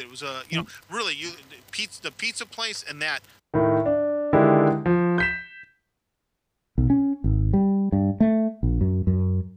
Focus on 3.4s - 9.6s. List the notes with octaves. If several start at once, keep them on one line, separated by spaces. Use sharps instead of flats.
A2 D#3
D4
D3 D#3 G#3 D4 E4 G4
F3
G6 B6 E7
B1
C#4
G#1
G3
G2
A3
A#1
F#2
F#2